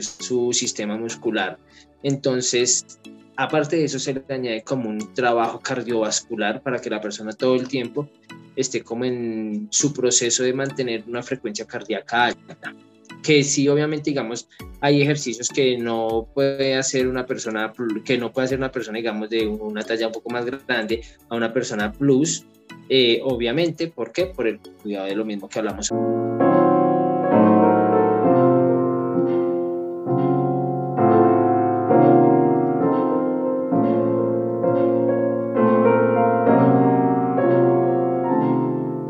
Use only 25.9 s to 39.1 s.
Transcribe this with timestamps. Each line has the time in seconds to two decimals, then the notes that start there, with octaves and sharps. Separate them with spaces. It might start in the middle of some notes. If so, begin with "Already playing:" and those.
Already playing: A#2 A3 C#4 F4 C#5
26.40 D#3 F#3 C4 F4 C#5
27.23 C#5
27.31 A2 F#3 A3 D#4 C5
27.62 A#4
27.92 A4
28.23 C3 F3 C4 F4 C5
28.69 A#4
29.14 F3 C4 F4
30.06 C#3 F#3 C4 F4
30.97 A2 A3 C4 F4 F#4
31.11 A4
31.24 F#4
31.88 C3 D#3 A#3 C#4 F4 F#4
32.80 F3 C4 D#4 A4
33.10 A#4
33.41 C5
33.71 A#2 F3 A3 C#4 F4 C5
33.83 C#5
33.94 C5
34.18 A#4
34.63 A#2 F3 A#3 C#4 F4 C5
35.08 C#5
35.55 A#2 A3 C4 C5
35.85 A#4
36.15 F5
36.46 C3 F#3 A#3 C#4 D#5
37.37 C3 F#3 A#3 F4 C#5
37.83 C5
38.24 A#5
38.29 C3 D#3 A3 C4 F4 A5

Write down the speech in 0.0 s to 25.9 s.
su sistema muscular, entonces, aparte de eso, se le añade como un trabajo cardiovascular para que la persona todo el tiempo esté como en su proceso de mantener una frecuencia cardíaca alta que sí, obviamente, digamos, hay ejercicios que no puede hacer una persona, que no puede hacer una persona, digamos, de una talla un poco más grande a una persona plus, eh, obviamente, ¿por qué? Por el cuidado de lo mismo que hablamos